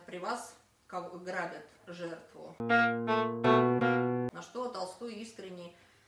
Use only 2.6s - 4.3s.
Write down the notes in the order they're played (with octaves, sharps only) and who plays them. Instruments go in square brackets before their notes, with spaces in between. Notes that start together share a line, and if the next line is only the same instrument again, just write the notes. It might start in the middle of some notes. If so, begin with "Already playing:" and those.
Already playing: [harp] A#2
[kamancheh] A#3
A3
[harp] B2 [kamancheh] A3
[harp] B2 [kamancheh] A#3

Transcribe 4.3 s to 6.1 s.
На что Толстой искренне